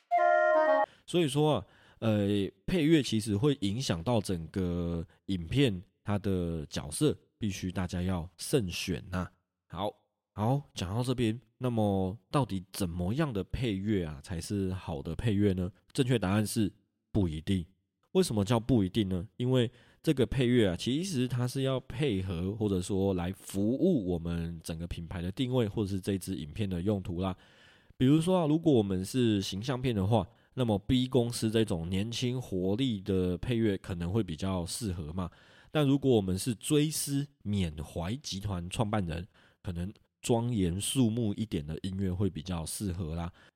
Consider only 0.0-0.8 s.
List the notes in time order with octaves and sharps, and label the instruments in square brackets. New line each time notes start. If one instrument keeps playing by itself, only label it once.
[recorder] F5
[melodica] F4 [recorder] D#5
[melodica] D#4
C#4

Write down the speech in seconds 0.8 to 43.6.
所以说啊，呃，配乐其实会影响到整个影片它的角色，必须大家要慎选呐。好，好，讲到这边，那么到底怎么样的配乐啊才是好的配乐呢？正确答案是不一定。为什么叫不一定呢？因为这个配乐啊，其实它是要配合或者说来服务我们整个品牌的定位，或者是这支影片的用途啦。比如说啊，如果我们是形象片的话，那么 B 公司这种年轻活力的配乐可能会比较适合嘛。但如果我们是追思缅怀集团创办人，可能庄严肃穆一点的音乐会比较适合啦。